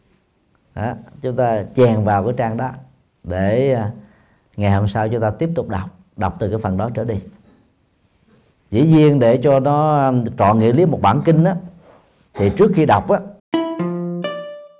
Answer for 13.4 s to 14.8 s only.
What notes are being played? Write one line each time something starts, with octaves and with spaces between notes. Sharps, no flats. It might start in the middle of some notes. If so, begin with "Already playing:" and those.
E4
F3
D5